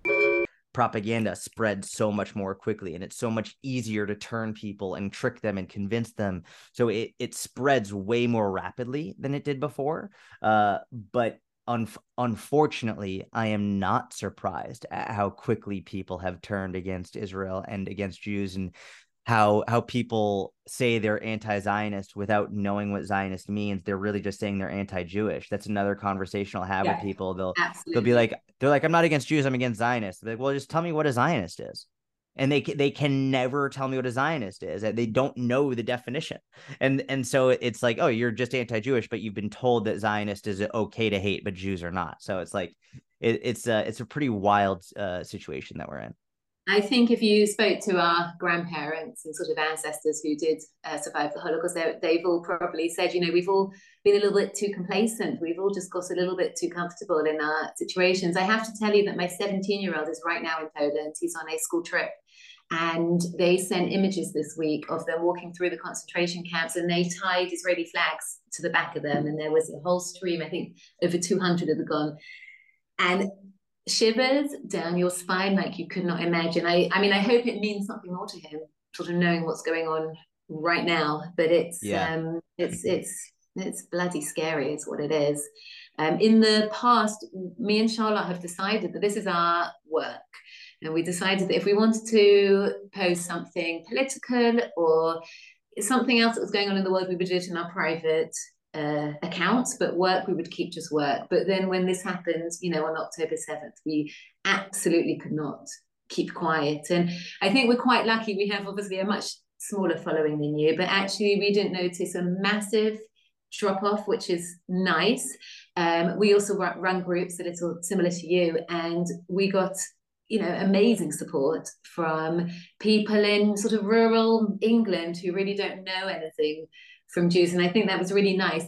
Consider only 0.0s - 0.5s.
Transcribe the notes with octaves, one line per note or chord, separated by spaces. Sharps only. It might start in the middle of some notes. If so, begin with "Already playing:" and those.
F4 G#4 C#5 D7
D7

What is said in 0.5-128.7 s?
propaganda spreads so much more quickly and it's so much easier to turn people and trick them and convince them. So it, it spreads way more rapidly than it did before uh, but un- unfortunately i am not surprised at how quickly people have turned against israel and against jews and how how people say they're anti-Zionist without knowing what Zionist means. They're really just saying they're anti-Jewish. That's another conversation I'll have yeah, with people. They'll absolutely. they'll be like they're like I'm not against Jews. I'm against Zionists. They're like, well, just tell me what a Zionist is. And they they can never tell me what a Zionist is. They don't know the definition. And and so it's like, oh, you're just anti-Jewish, but you've been told that Zionist is okay to hate, but Jews are not. So it's like it, it's a it's a pretty wild uh, situation that we're in. I think if you spoke to our grandparents and sort of ancestors who did uh, survive the Holocaust, they've all probably said, you know, we've all been a little bit too complacent. We've all just got a little bit too comfortable in our situations. I have to tell you that my 17 year old is right now in Poland. He's on a school trip. And they sent images this week of them walking through the concentration camps and they tied Israeli flags to the back of them. And there was a whole stream, I think over 200 of the gone. And shivers down your spine like you could not imagine. I, I mean, I hope it means something more to him, sort of knowing what's going on right now. But it's yeah. um, it's it's it's bloody scary, is what it is. Um, in the past, me and Charlotte have decided that this is our work. And we decided that if we wanted to post something political or something else that was going on in the world, we would do it in our private uh, accounts, but work we would keep just work. But then when this happened, you know, on October 7th, we absolutely could not keep quiet. And I think we're quite lucky. We have obviously a much smaller following than you, but actually we didn't notice a massive drop off, which is nice. Um, we also run groups a little similar to you, and we got you know amazing support from people in sort of rural England who really don't know anything from Jews, and I think that was really nice.